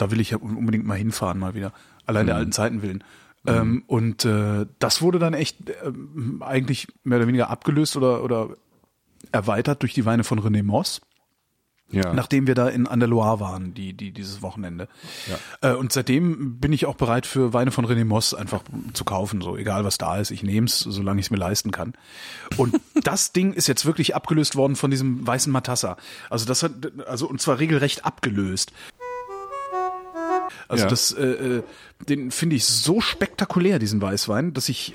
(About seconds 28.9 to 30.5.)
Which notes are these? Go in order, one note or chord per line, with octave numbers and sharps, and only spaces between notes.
B4
G4
C#5
F#4
E4
F#4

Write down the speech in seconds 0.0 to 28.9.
da will ich ja unbedingt mal hinfahren, mal wieder. Allein mhm. der alten Zeiten willen. Mhm. Ähm, und äh, das wurde dann echt äh, eigentlich mehr oder weniger abgelöst oder, oder erweitert durch die Weine von René Moss. Ja. Nachdem wir da in an der Loire waren, die, die, dieses Wochenende. Ja. Äh, und seitdem bin ich auch bereit für Weine von René Moss einfach zu kaufen, so egal was da ist, ich nehme es, solange ich es mir leisten kann. Und das Ding ist jetzt wirklich abgelöst worden von diesem weißen Matassa. Also das hat, also und zwar regelrecht abgelöst.